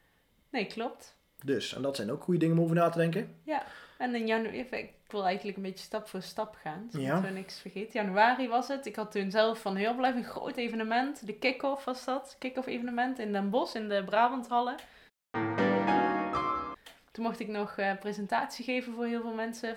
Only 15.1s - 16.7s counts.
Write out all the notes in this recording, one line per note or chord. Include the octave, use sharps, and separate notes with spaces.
A2 A#3
G3 A#3 B3 D4 D5
C#4 D#4 F#4 F5 G#5
C6 D6 E6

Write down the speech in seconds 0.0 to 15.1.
Nee, klopt. Dus, en dat zijn ook goede dingen om over na te denken. En in januari, even, ik wil eigenlijk een beetje stap voor stap gaan, zodat Ja. we niks vergeten. Januari was het. Ik had toen zelf van Heerblijf een groot evenement. De kick-off was dat. Kick-off evenement in Den Bosch, in de Brabanthallen.